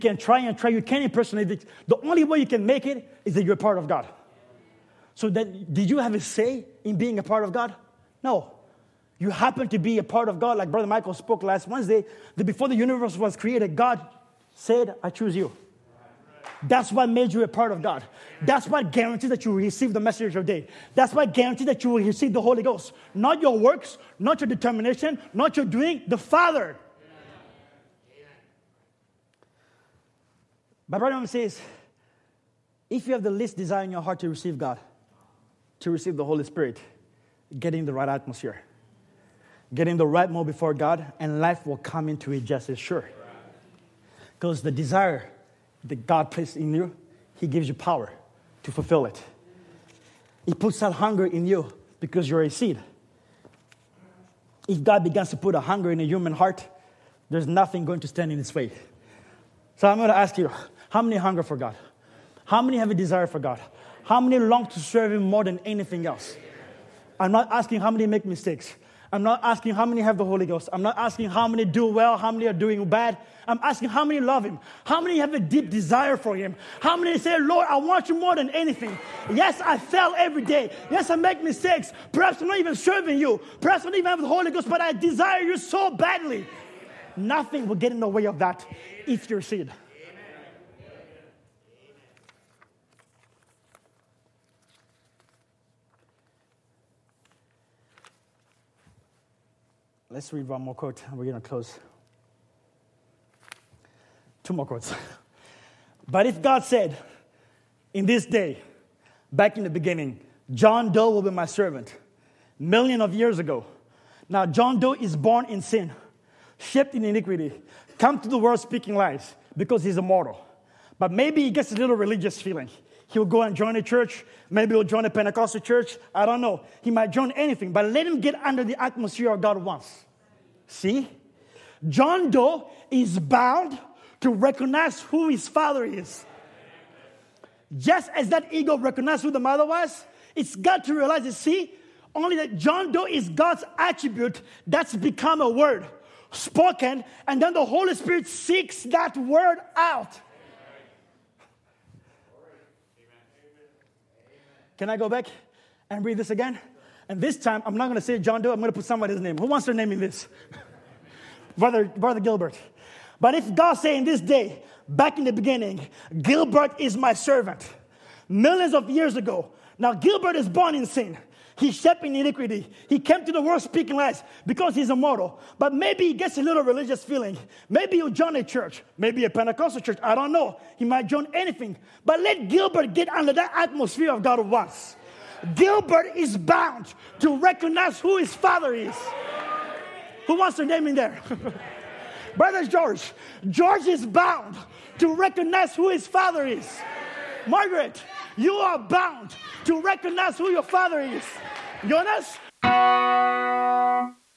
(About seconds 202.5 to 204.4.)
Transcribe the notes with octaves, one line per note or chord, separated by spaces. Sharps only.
B3 F#4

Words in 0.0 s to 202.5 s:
can try and try, you can't impersonate it. The only way you can make it is that you're part of God. So then, did you have a say in being a part of God? No. You happen to be a part of God, like Brother Michael spoke last Wednesday, that before the universe was created, God said, I choose you. That's what made you a part of God. That's what guarantees that you receive the message of day. That's what guarantees that you will receive the Holy Ghost. Not your works, not your determination, not your doing, the Father. But Brother says, if you have the least desire in your heart to receive God, to receive the Holy Spirit, get in the right atmosphere, get in the right mode before God, and life will come into it just as sure. Because the desire that God placed in you, He gives you power to fulfill it. He puts that hunger in you because you're a seed. If God begins to put a hunger in a human heart, there's nothing going to stand in its way. So I'm going to ask you how many hunger for God? How many have a desire for God? How many long to serve Him more than anything else? I'm not asking how many make mistakes. I'm not asking how many have the Holy Ghost. I'm not asking how many do well, how many are doing bad. I'm asking how many love Him. How many have a deep desire for Him. How many say, Lord, I want you more than anything. Yes, I fail every day. Yes, I make mistakes. Perhaps I'm not even serving you. Perhaps I don't even have the Holy Ghost, but I desire you so badly. Nothing will get in the way of that if you're seed. Let's read one more quote and we're going to close. Two more quotes. but if God said, in this day, back in the beginning, John Doe will be my servant, million of years ago. Now, John Doe is born in sin, shaped in iniquity, come to the world speaking lies because he's a mortal. But maybe he gets a little religious feeling. He'll go and join a church. Maybe he'll join a Pentecostal church. I don't know. He might join anything, but let him get under the atmosphere of God once. See? John Doe is bound to recognize who his father is. Just as that ego recognized who the mother was, it's got to realize it. See, only that John Doe is God's attribute that's become a word spoken, and then the Holy Spirit seeks that word out. Can I go back and read this again? And this time, I'm not going to say John Doe, I'm going to put somebody's name. Who wants their name in this? Brother, Brother Gilbert. But if God say in this day, back in the beginning, Gilbert is my servant, millions of years ago. Now, Gilbert is born in sin. He's shaped in iniquity. He came to the world speaking lies because he's immortal. But maybe he gets a little religious feeling. Maybe he'll join a church, maybe a Pentecostal church. I don't know. He might join anything. But let Gilbert get under that atmosphere of God once. Gilbert is bound to recognize who his father is. Who wants their name in there? Brother George. George is bound to recognize who his father is. Margaret, you are bound to recognize who your father is. Jonas,